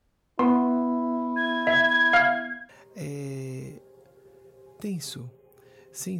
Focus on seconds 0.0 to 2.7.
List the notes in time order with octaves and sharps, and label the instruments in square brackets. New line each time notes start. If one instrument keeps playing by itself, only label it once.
[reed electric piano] B3 [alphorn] E4 [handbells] C6
[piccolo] G#6
[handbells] E5
F5 F6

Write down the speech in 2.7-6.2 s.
é, tenso sem